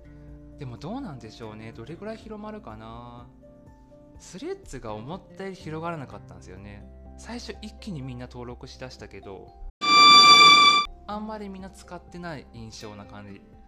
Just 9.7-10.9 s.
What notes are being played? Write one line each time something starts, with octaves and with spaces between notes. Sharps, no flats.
D6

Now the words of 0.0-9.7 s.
でもどうなんでしょうね。どれぐらい広まるかなスレッズが思ったより広がらなかったんですよね。最初一気にみんな登録しだしたけど